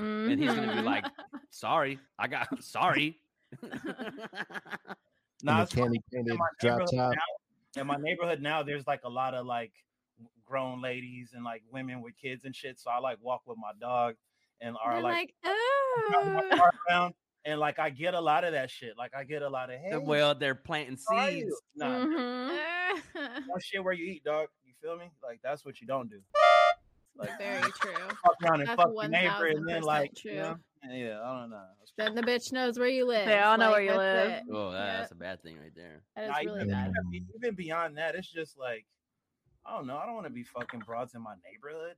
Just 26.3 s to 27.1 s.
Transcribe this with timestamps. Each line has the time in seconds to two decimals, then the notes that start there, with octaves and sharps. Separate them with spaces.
26.35 D5
26.39 D#5
26.42 F5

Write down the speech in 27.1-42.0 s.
Like Very true. fuck around and That's fuck your neighbor, and then like, true. you know, yeah, I don't know. Then the bitch knows where you live. They all know where you live. it. Oh, that- Yeah, that's a bad thing right there. that is Nah, really even, bad. even- even beyond that, it's just like I don't know. I don't want to be fucking broads in my neighborhood.